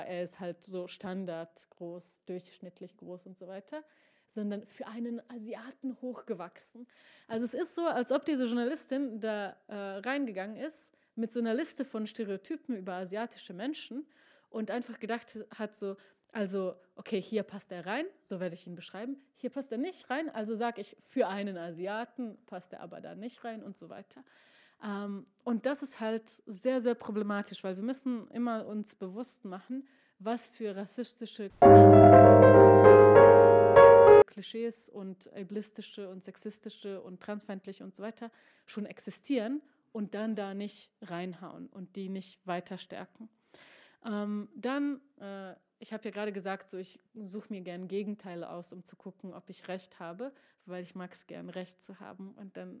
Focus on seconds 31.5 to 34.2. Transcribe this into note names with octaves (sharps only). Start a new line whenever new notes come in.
G#2 G3 C#5 F5
E5
F5
C5 E5
A#4 C#5
C5
G4 A#4
G#4 C5
A#4 C#5
A#4 C#5
G#4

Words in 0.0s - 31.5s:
er ist halt so Standard groß, durchschnittlich groß und so weiter, sondern für einen Asiaten hochgewachsen. Also es ist so, als ob diese Journalistin da äh, reingegangen ist mit so einer Liste von Stereotypen über asiatische Menschen und einfach gedacht hat so, also okay, hier passt er rein, so werde ich ihn beschreiben, hier passt er nicht rein, also sage ich, für einen Asiaten passt er aber da nicht rein und so weiter. Ähm, und das ist halt sehr, sehr problematisch, weil wir müssen immer uns bewusst machen, was für rassistische